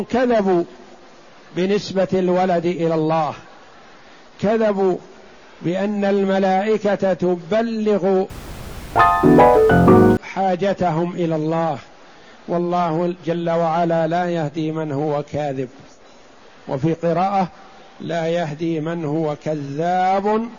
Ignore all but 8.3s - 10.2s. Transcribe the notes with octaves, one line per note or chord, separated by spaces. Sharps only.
F5 G5 A5 C6 D#6 A6
D3 E3 B3 F#4
B4 D5 D#5 F#5 G#5 B5
A4
F1 F5 F#6
G#2 F#3 A#3 F#4 D6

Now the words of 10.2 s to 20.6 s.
حاجتهم إلى الله. والله جل وعلا لا يهدي من هو كاذب. وفي قراءة لا يهدي من هو كذاب